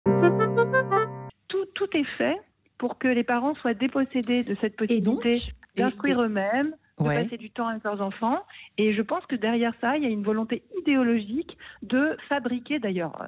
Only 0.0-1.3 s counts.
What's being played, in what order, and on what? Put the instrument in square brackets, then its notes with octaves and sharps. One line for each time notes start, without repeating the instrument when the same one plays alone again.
[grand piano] C3 G3 A#3
[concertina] F4
A4
A#4
C5
G4
A4